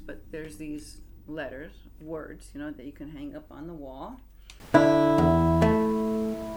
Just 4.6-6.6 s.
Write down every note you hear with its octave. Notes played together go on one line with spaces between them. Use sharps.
D3 E4
E2
A3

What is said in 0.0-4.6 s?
but there's these letters, words, you know, that you can hang up on the wall.